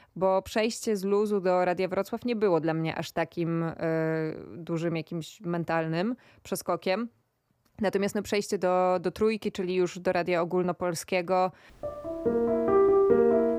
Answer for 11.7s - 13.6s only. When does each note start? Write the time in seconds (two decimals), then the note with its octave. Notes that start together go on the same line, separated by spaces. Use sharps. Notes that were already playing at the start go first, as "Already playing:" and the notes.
11.83 D5
12.04 E4
12.26 A#3
12.47 E4
12.68 G4
12.88 G4
13.10 A#3
13.31 E4